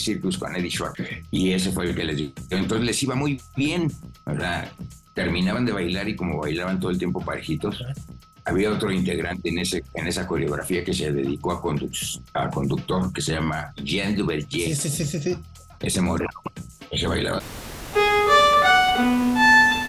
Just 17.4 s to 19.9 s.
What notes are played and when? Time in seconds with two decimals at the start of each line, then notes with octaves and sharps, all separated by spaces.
17.95 G#4
18.28 D5
18.64 F#5
18.98 B3
19.37 A5